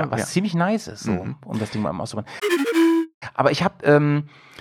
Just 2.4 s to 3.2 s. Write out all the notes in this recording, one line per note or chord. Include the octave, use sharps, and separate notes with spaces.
G#4
F4
C#4
A#4
E4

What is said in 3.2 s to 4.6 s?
Aber ich habe, ähm,